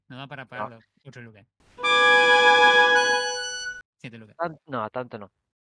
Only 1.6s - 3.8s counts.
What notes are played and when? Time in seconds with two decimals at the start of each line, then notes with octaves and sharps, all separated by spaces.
1.83 B4 G#5 D6
2.95 F#6